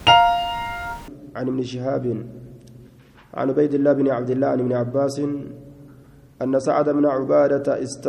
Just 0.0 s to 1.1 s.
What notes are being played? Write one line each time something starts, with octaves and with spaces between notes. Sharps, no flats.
F5 A#5 F7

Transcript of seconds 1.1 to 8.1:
عن ابن شهاب عن عبيد الله بن عبد الله عن ابن عباس أن سعد بن عبادة